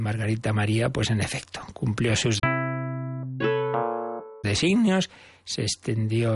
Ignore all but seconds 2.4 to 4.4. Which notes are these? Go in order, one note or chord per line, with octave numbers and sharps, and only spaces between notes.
C3 C4 E4
A4 B4 C#5
A#2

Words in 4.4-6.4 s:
designios, se extendió